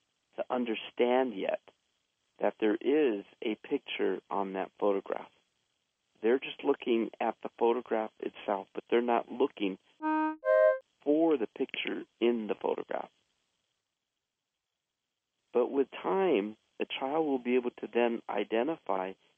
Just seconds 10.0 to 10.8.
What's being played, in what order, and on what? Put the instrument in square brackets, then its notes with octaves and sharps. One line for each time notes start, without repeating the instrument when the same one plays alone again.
[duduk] D#4
[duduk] C5 [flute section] D#5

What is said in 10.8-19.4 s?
for the picture in the photograph. But with time, the child will be able to then identify